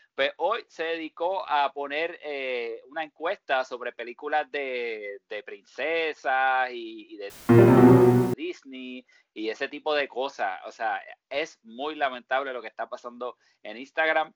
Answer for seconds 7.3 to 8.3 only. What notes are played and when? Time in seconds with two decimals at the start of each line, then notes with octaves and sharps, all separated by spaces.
7.49 A#2
7.58 G3
7.68 C3
7.77 B2
7.87 F#3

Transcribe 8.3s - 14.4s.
Disney y ese tipo de cosas. O sea, es muy lamentable lo que está pasando en Instagram.